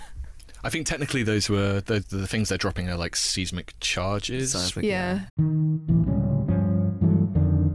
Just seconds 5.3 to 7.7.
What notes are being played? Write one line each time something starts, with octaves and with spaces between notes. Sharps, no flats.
D#3
D1 B1 E3
D1 C#2 G3 C#4
G2 F3 C#4
G2 E3 F#3 A3
F2 D3 D#3 D4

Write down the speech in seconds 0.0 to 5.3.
I think technically those were the, the things they're dropping are like seismic charges Seismic, Yeah.